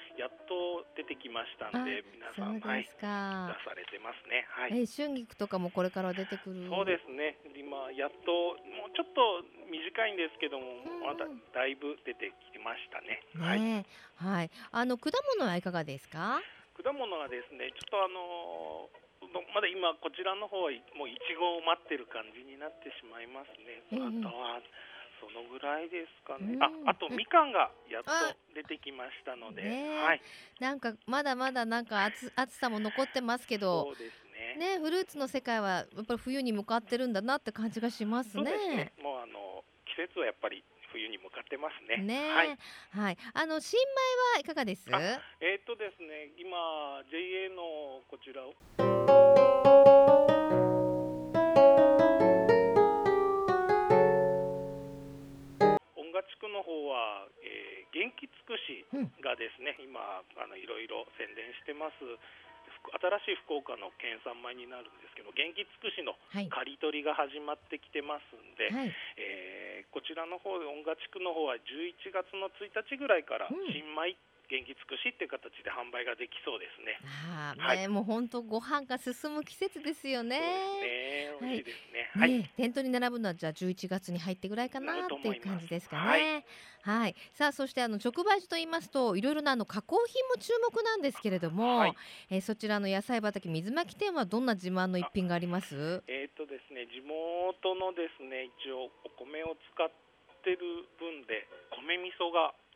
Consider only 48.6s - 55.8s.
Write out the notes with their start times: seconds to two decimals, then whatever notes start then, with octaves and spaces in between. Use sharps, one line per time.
48.79 A#2 G3 C4
49.08 C#4
49.36 C4
49.65 C#4
49.86 C#4
50.07 D4
50.28 D#4
50.50 B2 F#3
51.34 E4
51.56 C#4
51.77 D#4
51.99 E4
52.20 A2 F#3 A4
52.49 A#4
52.76 G#4
53.06 G4
53.48 F#4
53.69 G#4
53.90 C#3 F#3 A4
55.60 D#3 G3 G#4